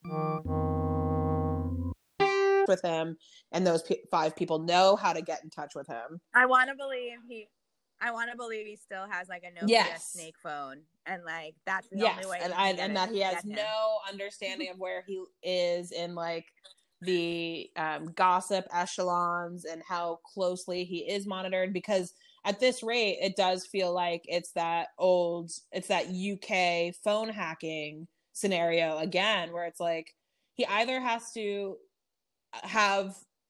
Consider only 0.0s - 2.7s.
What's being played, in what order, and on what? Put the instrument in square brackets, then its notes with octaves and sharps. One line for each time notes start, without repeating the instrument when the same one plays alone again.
[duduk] D#3 [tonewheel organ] F3 D6
[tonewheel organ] F2 B3 C4 [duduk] D#3
[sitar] G4 [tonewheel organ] C6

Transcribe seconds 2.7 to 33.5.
with him and those p- five people know how to get in touch with him i want to believe he i want to believe he still has like a nokia yes. snake phone and like that's the yes. only way and, I, and that he has no understanding of where he is in like the um, gossip echelons and how closely he is monitored because at this rate, it does feel like it's that old, it's that UK phone hacking scenario again, where it's like he either has to have,